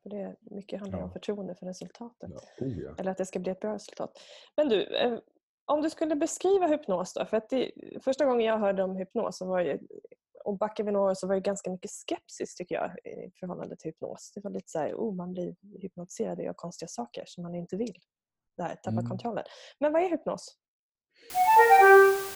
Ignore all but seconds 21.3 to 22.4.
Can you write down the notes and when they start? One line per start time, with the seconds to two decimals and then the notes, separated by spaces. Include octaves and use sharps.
21.34 F#5
21.46 A5
21.58 A#4
21.69 G5
21.81 G4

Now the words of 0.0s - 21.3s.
För det mycket handlar ja. om förtroende för resultatet. Ja. Oh, ja. Eller att det ska bli ett bra resultat. Men du, om du skulle beskriva hypnos då, för att det, första gången jag hörde om hypnos så var det, och backar vi några år så var det ganska mycket skepsis tycker jag i förhållande till hypnos. Det var lite så här, oh, man blir hypnotiserad och gör konstiga saker som man inte vill. Det här, tappa mm. kontrollen. Men vad är hypnos?